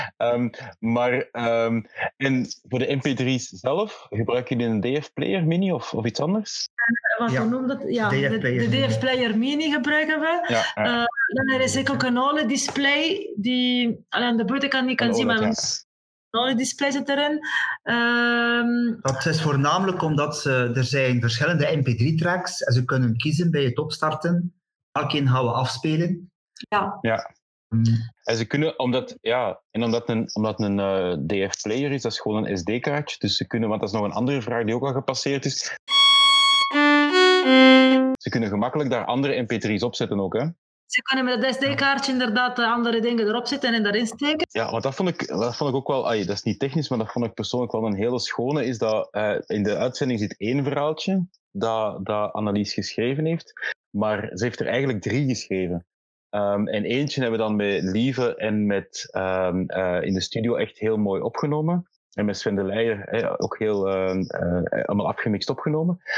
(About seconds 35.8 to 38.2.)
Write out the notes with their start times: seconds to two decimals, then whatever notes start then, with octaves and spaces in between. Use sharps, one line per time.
35.91 C#6
36.73 D4
37.12 F#4
37.45 C4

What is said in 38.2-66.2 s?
ze kunnen gemakkelijk daar andere mp3's opzetten ook, hè? Ze kunnen met dat SD-kaartje inderdaad andere dingen erop zetten en daarin steken. Ja, want dat vond ik, dat vond ik ook wel, ay, dat is niet technisch, maar dat vond ik persoonlijk wel een hele schone, is dat uh, in de uitzending zit één verhaaltje dat, dat Annelies geschreven heeft, maar ze heeft er eigenlijk drie geschreven. Um, en eentje hebben we dan met Lieve en met, um, uh, in de studio echt heel mooi opgenomen. En met Sven de Leijer ook heel uh, uh, allemaal afgemixt opgenomen.